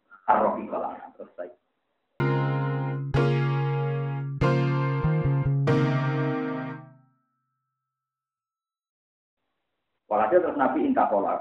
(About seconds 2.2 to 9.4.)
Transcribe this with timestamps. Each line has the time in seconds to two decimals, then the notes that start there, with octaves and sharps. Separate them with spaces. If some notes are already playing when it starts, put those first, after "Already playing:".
Already playing: C#3 G#3 C4 F4 A#4
3.14 C#3 A#3 C#4 F4 G#4
4.41 C#3 F3 A#3 F4 C5
5.04 D#3
5.25 C#3
5.45 C#3
5.67 C3 D#3 A#3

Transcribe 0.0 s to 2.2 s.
arrofiqalah terus baik.